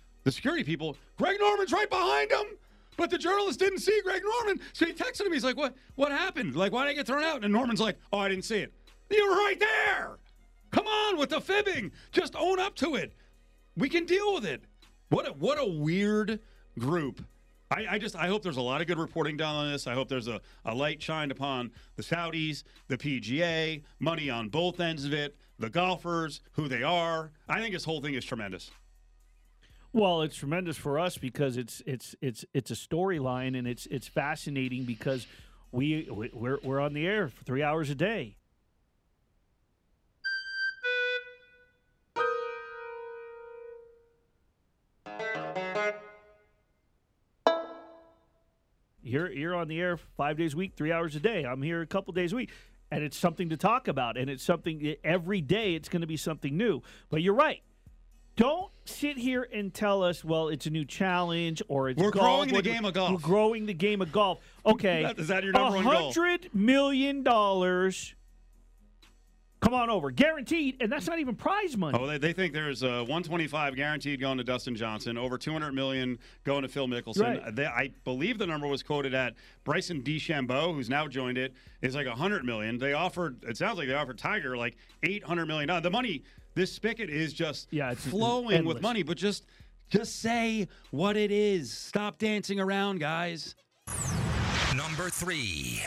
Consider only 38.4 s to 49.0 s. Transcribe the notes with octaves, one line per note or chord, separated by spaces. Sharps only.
G6
B4
A#4 B4 D#6 G6
G#2
A3
D#2
F#3
G#3
E4